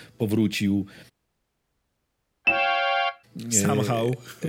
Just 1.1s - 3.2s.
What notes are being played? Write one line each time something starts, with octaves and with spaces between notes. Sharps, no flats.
C#5 F5 G5 E7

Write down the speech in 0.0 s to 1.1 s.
powrócił.